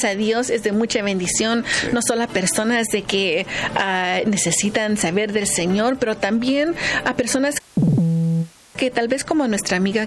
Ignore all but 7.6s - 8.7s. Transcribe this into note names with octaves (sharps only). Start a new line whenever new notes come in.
C#3
D#3
C#3
B2
E3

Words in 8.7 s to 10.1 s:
que tal vez como nuestra amiga,